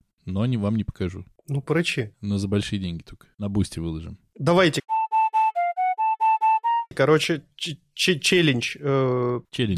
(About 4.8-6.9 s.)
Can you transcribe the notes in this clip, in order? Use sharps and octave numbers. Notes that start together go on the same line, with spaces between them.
A5
A5
A5
F5
F#5
A5
A5
A5
A#5